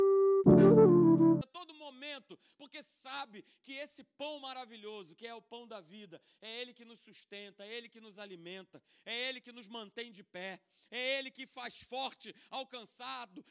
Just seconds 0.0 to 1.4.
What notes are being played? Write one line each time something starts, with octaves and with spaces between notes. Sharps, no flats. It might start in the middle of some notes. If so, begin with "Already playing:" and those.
Already playing: G4
C#3 F3 A3 D4 F#4
G4
A#4
A4
F#4
F4
E4
E4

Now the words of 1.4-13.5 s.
a todo momento, porque sabe que esse pão maravilhoso, que é o pão da vida, é Ele que nos sustenta, é Ele que nos alimenta, é Ele que nos mantém de pé, é Ele que faz forte ao cansado